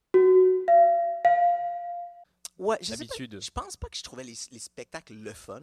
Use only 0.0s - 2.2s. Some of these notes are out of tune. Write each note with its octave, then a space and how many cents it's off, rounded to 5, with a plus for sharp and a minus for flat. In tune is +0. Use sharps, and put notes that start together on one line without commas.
F#4 +5
F5 -40
F5 +0